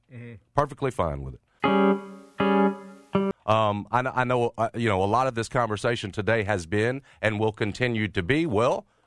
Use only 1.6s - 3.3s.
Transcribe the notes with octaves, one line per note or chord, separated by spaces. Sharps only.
G3 C#4 G#4
G3 C#4 G#4
G3